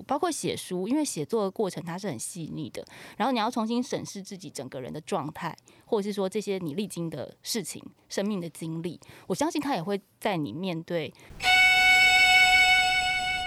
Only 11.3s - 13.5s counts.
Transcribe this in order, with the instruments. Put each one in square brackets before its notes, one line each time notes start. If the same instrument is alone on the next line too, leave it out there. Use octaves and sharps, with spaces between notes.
[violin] F#5 E7